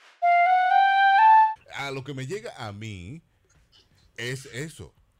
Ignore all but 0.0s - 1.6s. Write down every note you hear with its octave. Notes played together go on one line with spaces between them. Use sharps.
F5
F#5
G5
A5